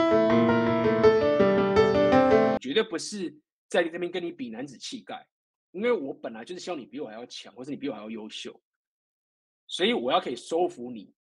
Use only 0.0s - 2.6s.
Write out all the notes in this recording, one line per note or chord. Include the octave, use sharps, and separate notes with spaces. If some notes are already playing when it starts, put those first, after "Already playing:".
Already playing: E4
A3
A#2
A#4
E4
A3
A4
D4
G3
G3
A4
D4
C4
A3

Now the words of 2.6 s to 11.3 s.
绝对不是在这边跟你比男子气概，因为我本来就是希望你比我还要强，或者你比我还要优秀。所以我要可以收服你，